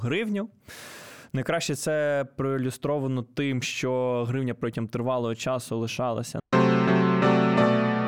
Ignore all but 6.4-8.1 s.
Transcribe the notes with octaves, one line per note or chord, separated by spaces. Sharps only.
C3 F#3 A3 C5
C3 F#3 A3
C3 F#3 A3 D5
B2 A3 D5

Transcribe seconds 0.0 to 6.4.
гривню. Найкраще це проілюстровано тим, що гривня протягом тривалого часу лишалася